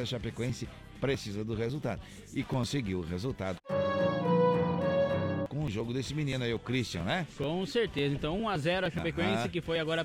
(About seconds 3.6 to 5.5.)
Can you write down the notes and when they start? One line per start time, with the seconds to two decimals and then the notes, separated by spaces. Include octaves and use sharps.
3.69 G#1 F#2 D3 G3 C#5
3.97 A#2 F3 A#3
4.25 A#2 F3 A#3 B4
4.52 G1 F2 C3 D#3
4.81 G1 F2 C3 D#3 C#5
5.09 G1 G2 E3 G3 B3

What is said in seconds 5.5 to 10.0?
com o jogo desse menino aí, o Christian, né? Com certeza. Então 1x0 a Chapecoense, Aham. que foi agora